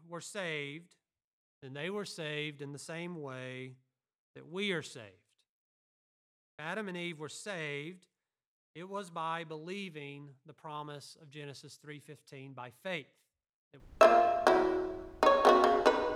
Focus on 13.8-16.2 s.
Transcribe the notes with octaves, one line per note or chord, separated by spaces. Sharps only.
A#3 F4 E5
F#3 E4
D#4 C#5
C#3 B3 F#4
C#3
D#4 B4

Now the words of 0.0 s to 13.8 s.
were saved, then they were saved in the same way that we are saved. If Adam and Eve were saved, it was by believing the promise of Genesis 3:15 by faith that